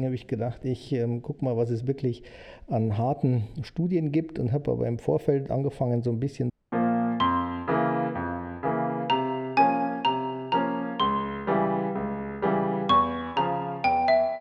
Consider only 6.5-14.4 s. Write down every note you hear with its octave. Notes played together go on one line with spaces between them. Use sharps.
A#2 F3 A#3
F2 C6
C#3 E3 A#3
F2
C#3 E3 A#3
C3 A#5
F3 A#3 C#4 G#5
C3 A#5
F3 A#3 C#4 A#5
C#2 C6
C#3 E3 G3
C#2
C#3 E3 G3
E2 C#6
C#3 F3 A#5
E2 G5
E5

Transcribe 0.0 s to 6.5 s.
habe ich gedacht, ich ähm, gucke mal, was es wirklich an harten Studien gibt und habe aber im Vorfeld angefangen, so ein bisschen